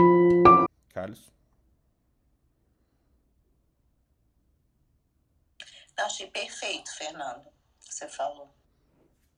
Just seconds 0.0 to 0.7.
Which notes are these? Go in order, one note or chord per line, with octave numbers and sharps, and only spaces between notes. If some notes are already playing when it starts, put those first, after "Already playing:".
Already playing: F3 B5
D6